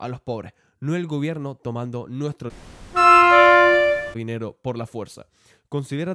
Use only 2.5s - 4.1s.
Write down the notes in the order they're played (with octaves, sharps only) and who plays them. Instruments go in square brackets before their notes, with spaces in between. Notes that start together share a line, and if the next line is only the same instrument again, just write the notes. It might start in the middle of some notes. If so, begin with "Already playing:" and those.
[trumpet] F4 [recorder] E6
[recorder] D5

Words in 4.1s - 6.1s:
dinero por la fuerza. Considera